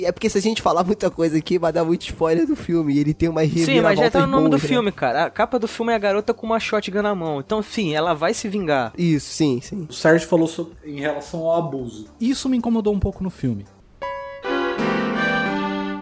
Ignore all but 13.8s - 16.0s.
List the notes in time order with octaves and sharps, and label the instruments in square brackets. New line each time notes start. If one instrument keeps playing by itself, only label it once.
[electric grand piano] C#5 B5
[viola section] C#4 F4 B4 [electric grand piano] G4
[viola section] E3 F#4 G4 [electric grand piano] G#3 A#3 C4
[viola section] E3 D5 G5
[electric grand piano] G3 [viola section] D4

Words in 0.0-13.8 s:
É porque se a gente falar muita coisa aqui, vai dar muito spoiler do filme. E ele tem umas Sim, mas já tá no nome do boas, né? filme, cara. A capa do filme é a garota com uma shotgun na mão. Então, sim, ela vai se vingar. Isso, sim, sim. O Sérgio falou sobre, em relação ao abuso. Isso me incomodou um pouco no filme.